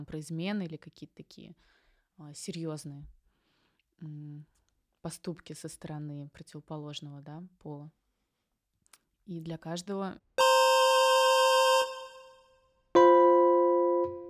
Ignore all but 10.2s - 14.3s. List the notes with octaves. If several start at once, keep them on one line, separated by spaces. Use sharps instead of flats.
C5 A#5 C6
F4 C5 B5